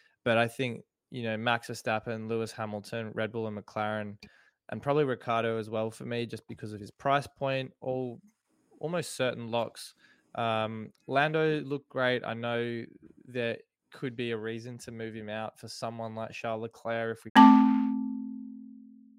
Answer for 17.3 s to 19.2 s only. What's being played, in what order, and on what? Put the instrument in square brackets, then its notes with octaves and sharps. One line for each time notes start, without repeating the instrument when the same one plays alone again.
[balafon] A3 C4 A5 D6